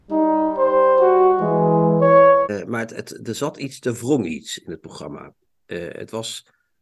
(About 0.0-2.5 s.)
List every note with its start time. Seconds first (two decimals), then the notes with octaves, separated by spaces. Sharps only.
0.11 G3 D#4
0.58 C5
1.01 F#4
1.41 E3 G#3
2.01 C#5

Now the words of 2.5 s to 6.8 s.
maar het, er zat iets, er wrong iets in het programma. Het was,